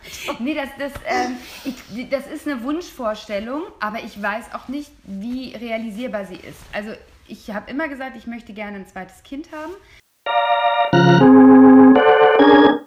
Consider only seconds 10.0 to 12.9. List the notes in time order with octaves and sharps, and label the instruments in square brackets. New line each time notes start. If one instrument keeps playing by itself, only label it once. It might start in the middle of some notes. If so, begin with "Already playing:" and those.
[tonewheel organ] D5 F5 A#5
C#3 F3 A#5 F6 F#6
C4 G#4
A4 C5 D5 F#5
C#4 D4 G#4 A#4 G#6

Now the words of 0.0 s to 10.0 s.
nee, das, das, ähm, ich, das ist eine Wunschvorstellung, aber ich weiß auch nicht, wie realisierbar sie ist. Also ich habe immer gesagt, ich möchte gerne ein zweites Kind haben,